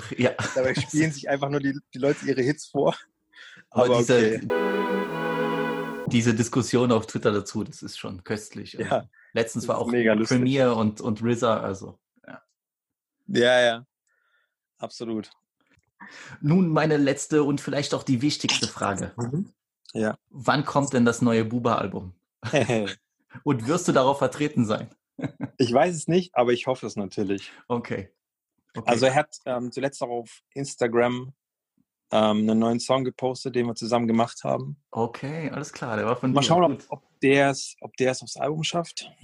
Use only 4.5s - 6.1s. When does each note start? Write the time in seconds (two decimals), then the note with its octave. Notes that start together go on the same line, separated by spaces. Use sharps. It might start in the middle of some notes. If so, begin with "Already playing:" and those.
Already playing: G3 B3 E4 G#4 B4
5.08 E3 A#3 C#4 G#4 B4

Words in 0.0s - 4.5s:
ja. Dabei spielen sich einfach nur die, die Leute ihre Hits vor. Aber, Aber diese, okay.